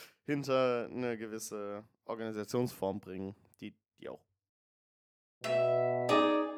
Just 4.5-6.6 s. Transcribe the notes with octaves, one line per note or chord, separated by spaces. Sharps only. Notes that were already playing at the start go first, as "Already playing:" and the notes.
B2 E5
D#4 G#4 D5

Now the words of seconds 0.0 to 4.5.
hinter eine gewisse Organisationsform bringen, die, die auch